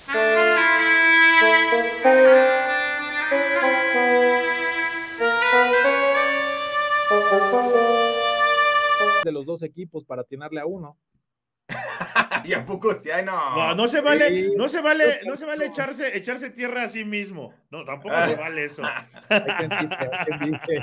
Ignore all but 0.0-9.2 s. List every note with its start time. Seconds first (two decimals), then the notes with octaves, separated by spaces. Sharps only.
0.08 C#4
0.14 A3 D4
0.35 F4
0.56 E4
0.77 E4
1.41 A3
1.72 A#3
2.04 C4 D#4
2.26 C#4
2.35 D4
2.68 D4
2.99 D4
3.11 D4
3.21 D#4
3.31 C#4 E4
3.55 F4
3.63 C4 E4
3.94 B3
5.20 A#3 A#4
5.42 B4
5.53 B3
5.63 B4
5.74 C5
5.84 C#4 C#5
6.16 D5
7.11 G#3
7.32 G3
7.53 B3
7.74 A#3 D5
9.01 G#3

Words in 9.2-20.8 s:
de los dos equipos para atinarle a uno. y a poco sí, ay, no. No, se vale, no se vale, no se vale echarse, echarse tierra a sí mismo. No, tampoco se vale eso.